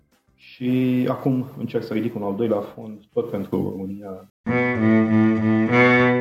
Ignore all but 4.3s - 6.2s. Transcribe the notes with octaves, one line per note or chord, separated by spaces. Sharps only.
B2
A2
A2
A2
B2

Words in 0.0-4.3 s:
și acum încerc să ridic un al doilea fond tot pentru România,